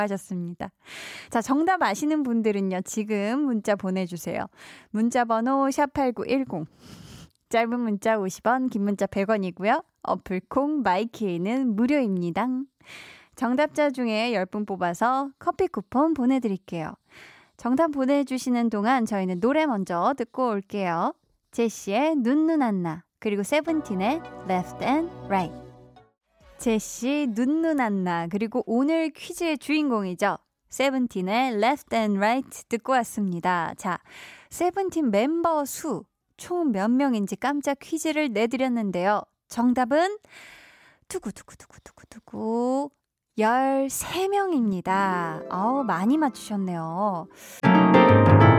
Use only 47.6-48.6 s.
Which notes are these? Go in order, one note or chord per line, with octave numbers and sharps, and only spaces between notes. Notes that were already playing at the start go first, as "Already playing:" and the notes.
F#3 A3 A#3 C#4
D#4
C4 D#4 G4 A4 A#4 C5
G#2
D#1 G#2
A#2 E4 A4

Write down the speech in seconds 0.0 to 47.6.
하셨습니다. 자, 정답 아시는 분들은요, 지금 문자 보내주세요. 문자 번호 샵8910. 짧은 문자 50원, 긴 문자 100원이고요. 어플 콩 마이케이는 무료입니다. 정답자 중에 10분 뽑아서 커피 쿠폰 보내드릴게요. 정답 보내주시는 동안 저희는 노래 먼저 듣고 올게요. 제시의 눈눈 안나, 그리고 세븐틴의 Left and Right. 제시 눈누난나 그리고 오늘 퀴즈의 주인공이죠. 세븐틴의 Left and Right 듣고 왔습니다. 자, 세븐틴 멤버 수총몇 명인지 깜짝 퀴즈를 내드렸는데요. 정답은 두구두구두구두구두구 13명입니다. 아우, 많이 맞추셨네요.